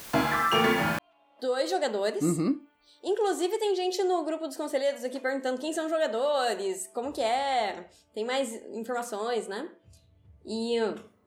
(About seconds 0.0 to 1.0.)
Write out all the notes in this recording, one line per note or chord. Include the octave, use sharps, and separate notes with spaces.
C#2 D#3 E5 G#5 C7
D6 E6 G6 A6 B6
A1 A3 A#3 G5 C7 F7
F2 A3 F6 A6 B6 C#7
A1 E2 G#2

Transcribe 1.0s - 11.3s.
dois jogadores. Uhum. Inclusive, tem gente no grupo dos conselheiros aqui perguntando quem são os jogadores, como que é, tem mais informações, né? E